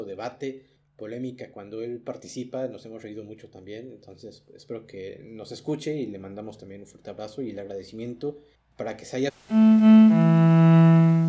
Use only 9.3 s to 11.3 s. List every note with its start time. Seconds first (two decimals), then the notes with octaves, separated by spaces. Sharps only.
9.51 A3
9.82 A3
10.14 E3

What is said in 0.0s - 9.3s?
debate, polémica cuando él participa, nos hemos reído mucho también, entonces espero que nos escuche y le mandamos también un fuerte abrazo y el agradecimiento para que se haya